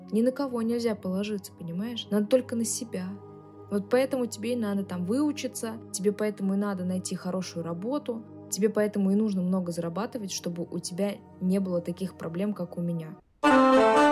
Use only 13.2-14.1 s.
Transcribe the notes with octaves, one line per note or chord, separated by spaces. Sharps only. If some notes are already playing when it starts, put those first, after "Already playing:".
D4
C4
C4
A3
D4